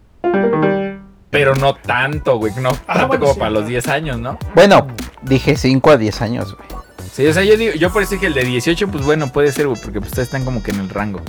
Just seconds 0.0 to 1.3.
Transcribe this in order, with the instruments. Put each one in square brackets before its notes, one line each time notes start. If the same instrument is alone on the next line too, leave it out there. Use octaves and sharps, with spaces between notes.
[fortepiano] F4
G3
A#3
D#3
G3